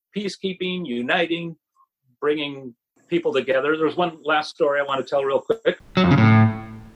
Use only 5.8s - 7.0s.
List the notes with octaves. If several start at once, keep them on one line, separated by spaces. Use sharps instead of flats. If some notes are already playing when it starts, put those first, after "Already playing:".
F#3
F2
C#3
A2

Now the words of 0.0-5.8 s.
peacekeeping, uniting, bringing people together. There's one last story I want to tell real quick.